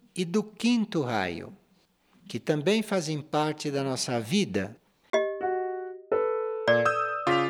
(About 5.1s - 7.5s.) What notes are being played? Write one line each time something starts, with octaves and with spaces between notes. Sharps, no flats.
G4 D#5
F#4 F#5
A4 B4
A#2 D5
D#6 E6 G6
C#3 F4 D6 B6 F7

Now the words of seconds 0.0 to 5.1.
e do quinto raio, que também fazem parte da nossa vida,